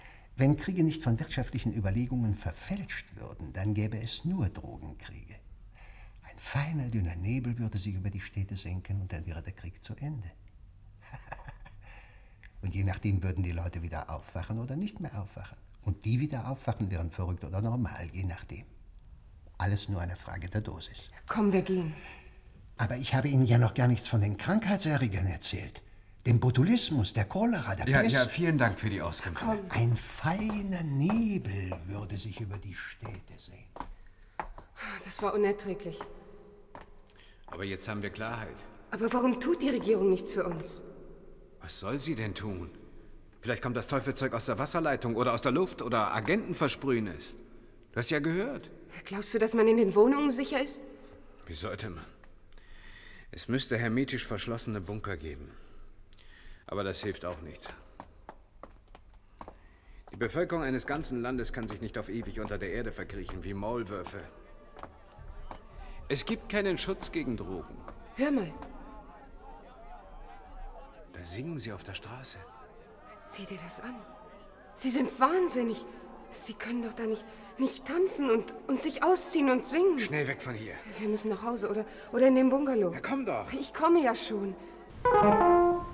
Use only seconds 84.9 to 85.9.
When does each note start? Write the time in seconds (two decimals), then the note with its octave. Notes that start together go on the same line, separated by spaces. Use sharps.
85.05 B4
85.14 G#4
85.23 G#3
85.32 A4
85.41 F4